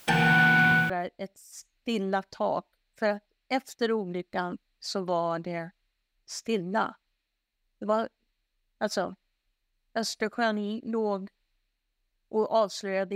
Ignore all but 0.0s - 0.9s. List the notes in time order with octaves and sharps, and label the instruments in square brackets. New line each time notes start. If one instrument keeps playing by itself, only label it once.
[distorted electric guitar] C#2 B2 [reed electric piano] E3 A#3 [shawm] F#5 [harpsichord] G5 A5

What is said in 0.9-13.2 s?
där, ett stilla tak. För att efter olyckan så var det stilla. Det var, alltså, Östersjön låg och avslöjade